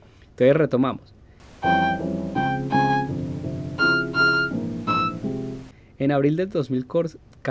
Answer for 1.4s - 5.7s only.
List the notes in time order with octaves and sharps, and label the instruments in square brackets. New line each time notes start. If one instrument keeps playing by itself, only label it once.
[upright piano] F2 E3 G3 C#4 [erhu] G5
[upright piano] F2 E3 G3 C#4
[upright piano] C#2 C#3 F3 G#3 C4 [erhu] G5
[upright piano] C#2 C#3 F3 G#3 C4 [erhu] G#5
[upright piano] G1 F2 C3
G1 F2 C3
[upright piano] C#3 F3 C4 E4 G#4 [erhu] F6
[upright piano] C#3 F3 C4 E4 G#4 [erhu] F6
[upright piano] A#1 G#2 E3 A#3
[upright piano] A#1 G#2 E3 A#3 [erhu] E6
[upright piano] C3 F3 G#3 C4 G4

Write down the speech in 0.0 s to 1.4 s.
Entonces retomamos.